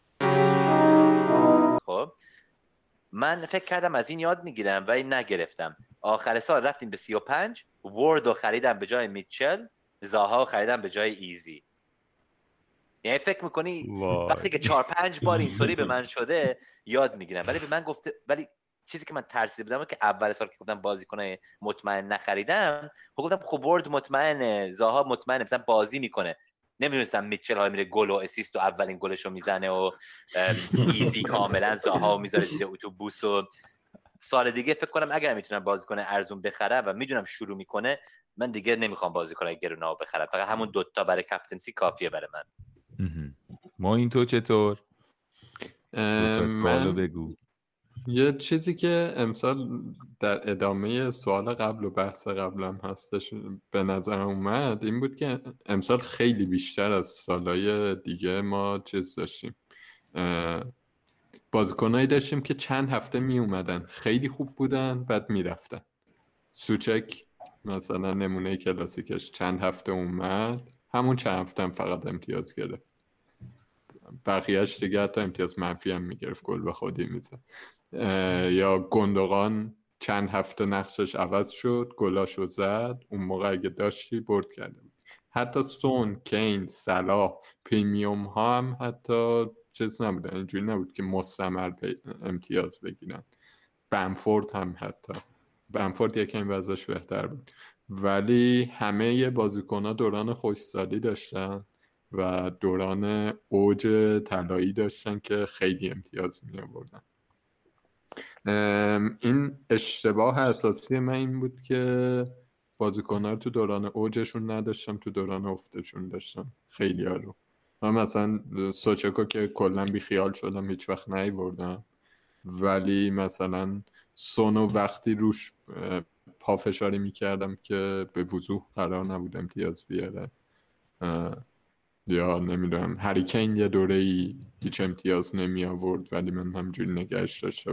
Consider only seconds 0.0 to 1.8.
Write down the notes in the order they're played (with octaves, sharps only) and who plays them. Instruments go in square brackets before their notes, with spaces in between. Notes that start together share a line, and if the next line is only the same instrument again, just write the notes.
[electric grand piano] C#3 F#3 G4
[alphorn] D#4
[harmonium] B2 D#4 [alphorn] E4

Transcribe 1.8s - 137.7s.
خب؟ من فکر کردم از این یاد می‌گیرم ولی نگرفتم. آخر سال رفتیم به 35 ورد رو خریدم به جای میچل زاها خریدم به جای ایزی. یعنی فکر می‌کنی وقتی که چهار پنج بار اینطوری به من شده یاد می‌گیرم. ولی به من گفته ولی چیزی که من ترسیده بودم که اول سال که گفتم بازیکن مطمئن نخریدم خب گفتم خب ورد مطمئنه زاها مطمئنه مثلا بازی می‌کنه. نمی‌دونستم میچل ها میره گل و اسیست و اولین گلش رو می‌زنه و ایزی کاملا زاها می‌ذاره زیر اتوبوس و سال دیگه فکر کنم اگر می‌تونم بازیکن ارزون بخرم و می‌دونم شروع می‌کنه من دیگه نمی‌خوام بازیکن گرونا بخرم. فقط همون دوتا برای کپتنسی کافیه برای من. ما این تو چطور؟ من بگو. یه چیزی که امسال در ادامه سوال قبل و بحث قبلم هستش به نظر اومد این بود که امسال خیلی بیشتر از سالهای دیگه ما چیز داشتیم. بازیکنایی داشتیم که چند هفته می اومدن. خیلی خوب بودن بعد می‌رفتن سوچک مثلا نمونه کلاسیکش چند هفته اومد. همون چند هفته هم فقط امتیاز گرفت. بقیهش دیگه حتی امتیاز منفی هم می‌گرفت گل به خودی می‌زد. یا گندگان چند هفته نقشش عوض شد گلاشو زد اون موقع اگه داشتی برد کرده حتی سون کین صلاح پریمیوم ها هم حتی چیز نبودن اینجوری نبود که مستمر امتیاز بگیرن. بنفورد هم حتی. بنفورد یکم وضعش بهتر بود. ولی همه بازیکن ها دوران خوشسالی داشتن. و دوران اوج طلایی داشتن که خیلی امتیاز می آوردن. این اشتباه اساسی من این بود که بازیکنها رو تو دوران اوجشون نداشتم تو دوران افتشون داشتم. خیلی ها رو من مثلا سوچکو که کلا بی خیال شدم هیچ وقت نیوردم ولی مثلا سونو وقتی روش پافشاری می‌کردم که به وضوح قرار نبود امتیاز بیاره. یا نمی‌دونم هریکین یه دوره ای هیچ امتیاز نمی آورد ولی من همجوری نگهش داشته